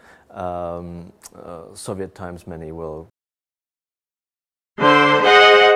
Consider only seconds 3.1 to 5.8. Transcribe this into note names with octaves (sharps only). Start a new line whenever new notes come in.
D3 C5 C6
G#4 C5 D#5 F#5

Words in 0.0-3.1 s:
um, uh, Soviet times, many will